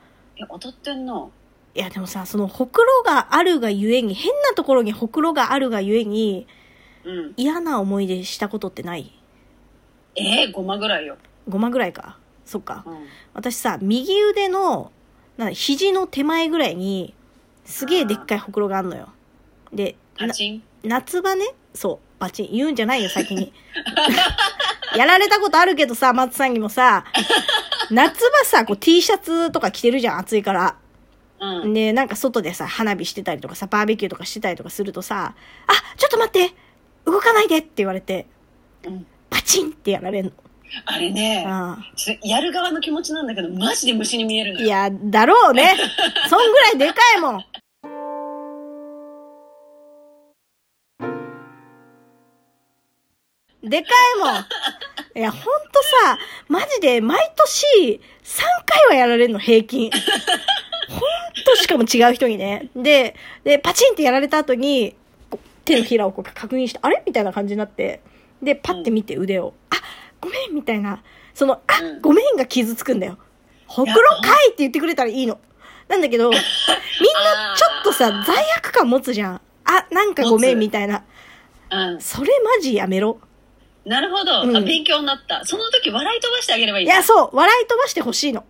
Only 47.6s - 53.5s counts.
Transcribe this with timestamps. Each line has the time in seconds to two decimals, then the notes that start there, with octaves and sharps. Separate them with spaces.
47.83 D4 A#4 C5 D5
51.00 B2 D3 C4 F4 A4 A#4